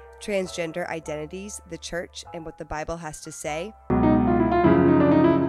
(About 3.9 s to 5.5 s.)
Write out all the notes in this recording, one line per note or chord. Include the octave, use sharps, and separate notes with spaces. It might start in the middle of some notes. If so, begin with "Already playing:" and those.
Already playing: C#2 B2 F#3
D#4
F4
E4
F4
F#2 C#3 F3 E4
D#4
D4
D#4
E4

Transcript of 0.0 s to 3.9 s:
Transgender Identities, the Church, and What the Bible Has to Say,